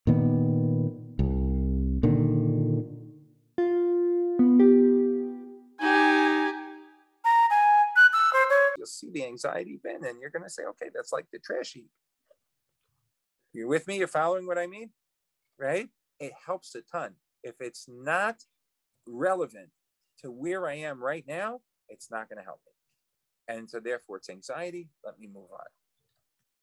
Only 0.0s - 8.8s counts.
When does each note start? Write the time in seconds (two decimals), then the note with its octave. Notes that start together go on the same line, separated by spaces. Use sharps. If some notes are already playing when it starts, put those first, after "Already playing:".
0.07 A#2 D#3 B3
1.19 C2
2.03 A#2 D3 D#3
3.58 F4
4.39 B3
4.59 G4
5.82 D#4 G4 G#5
7.25 A#5
7.50 G#5
7.96 F#6
8.13 E6
8.33 C5
8.50 C#5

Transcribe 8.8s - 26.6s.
you'll see the anxiety bin and you're going to say okay that's like the trash heap you're with me you're following what i mean right it helps a ton if it's not relevant to where i am right now it's not going to help me and so therefore it's anxiety let me move on